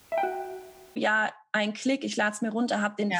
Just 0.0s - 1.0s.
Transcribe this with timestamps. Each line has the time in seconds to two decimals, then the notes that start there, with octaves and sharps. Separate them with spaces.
0.12 E5
0.18 G5
0.23 F#4